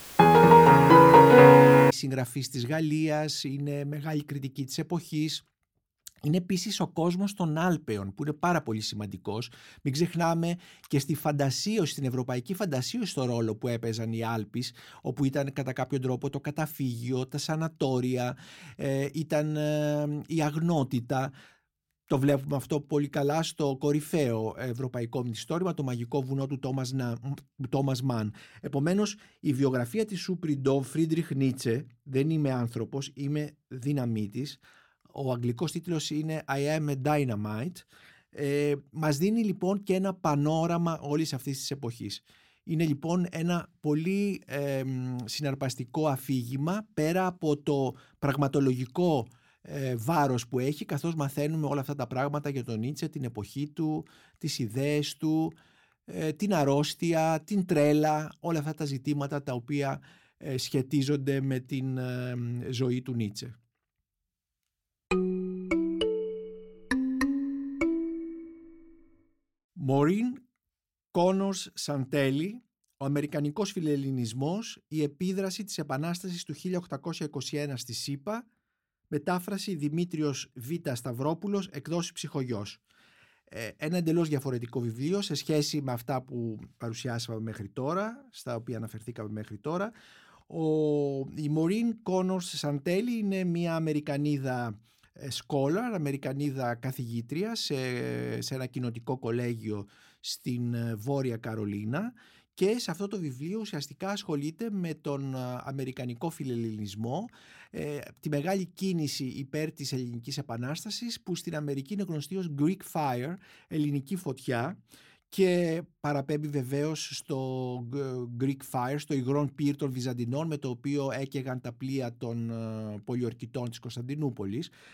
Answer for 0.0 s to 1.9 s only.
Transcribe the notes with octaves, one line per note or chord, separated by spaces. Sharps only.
E2 G#4 G#5
A#4 A#5
E2
A#4 A#5
C#3 A#4 A#5
E3 B4 B5
C#3 A#4 A#5
B3 B4
C#3